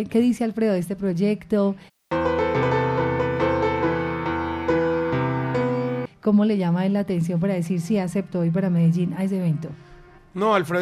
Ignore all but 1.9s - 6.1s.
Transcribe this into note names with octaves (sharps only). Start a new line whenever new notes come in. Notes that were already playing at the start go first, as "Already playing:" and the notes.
E2 C5
B4
A4 C5
C3 A4
B4
A4
E2 B4
B4
E2 A4 C5
A4
E3 B4
E2
E3 B4
C3
B3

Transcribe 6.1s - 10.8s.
¿Cómo le llama la atención para decir si aceptó ir para Medellín a ese evento? No, Alfredo